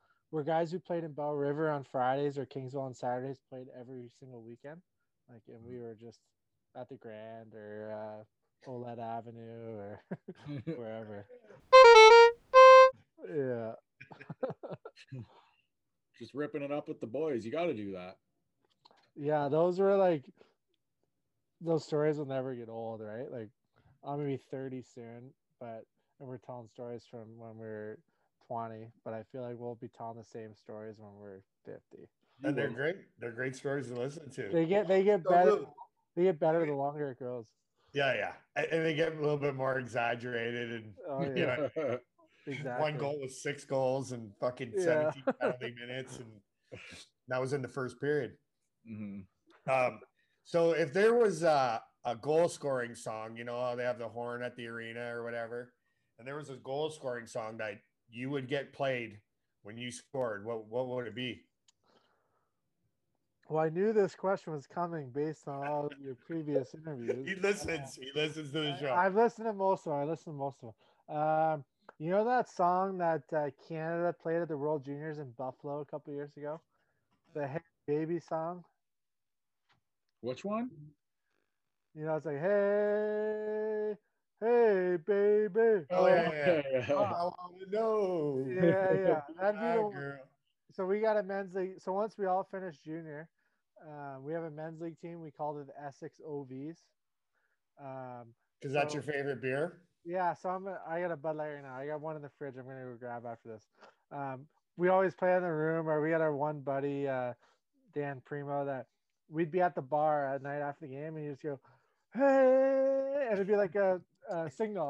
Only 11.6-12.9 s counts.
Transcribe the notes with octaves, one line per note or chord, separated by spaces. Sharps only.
C5
A#4
A4
A#4
C5